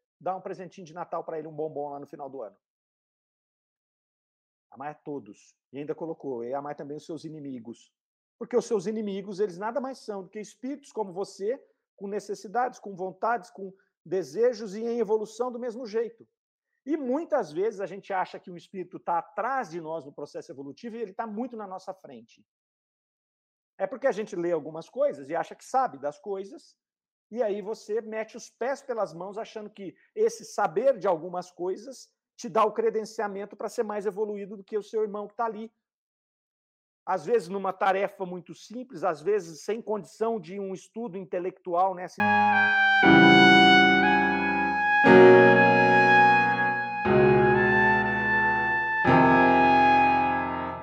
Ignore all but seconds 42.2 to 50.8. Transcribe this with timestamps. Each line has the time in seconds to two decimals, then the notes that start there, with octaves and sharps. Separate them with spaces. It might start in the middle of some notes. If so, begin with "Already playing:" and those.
Already playing: G#2 G#3 G#5
42.53 G5
43.03 F2 C#3 E3 G3 F#5
44.03 G#5
45.04 B2 F#3 A#3 C#4
45.54 G#5
46.55 G#5
47.05 C#2 B2 G#3
47.55 A5
48.04 A5
49.05 F2 C3 D#3 G#5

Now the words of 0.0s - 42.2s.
dá um presentinho de Natal para ele, um bombom lá no final do ano. Amar a todos. E ainda colocou, e amar também os seus inimigos. Porque os seus inimigos, eles nada mais são do que espíritos como você, com necessidades, com vontades, com desejos e em evolução do mesmo jeito. E muitas vezes a gente acha que o espírito está atrás de nós no processo evolutivo e ele está muito na nossa frente. É porque a gente lê algumas coisas e acha que sabe das coisas, e aí você mete os pés pelas mãos achando que esse saber de algumas coisas te dá o credenciamento para ser mais evoluído do que o seu irmão que está ali. Às vezes numa tarefa muito simples, às vezes sem condição de um estudo intelectual nessa